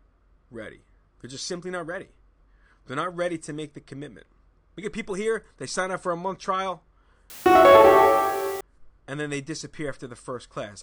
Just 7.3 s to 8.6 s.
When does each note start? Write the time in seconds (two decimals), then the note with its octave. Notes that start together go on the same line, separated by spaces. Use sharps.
7.46 F#4
7.55 E5
7.65 C#5
7.74 A4
7.84 G4